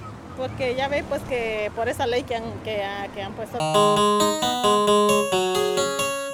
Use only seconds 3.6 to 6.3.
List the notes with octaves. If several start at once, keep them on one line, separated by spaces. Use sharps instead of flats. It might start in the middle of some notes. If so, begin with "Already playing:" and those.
Already playing: D#3
G#3
G#3
D#4
B3
G#3
G#3
C#5
F#3
G#4
C#4
C#5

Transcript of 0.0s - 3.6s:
Porque ya ve pues que por esa ley que han, que, ha- que han puesto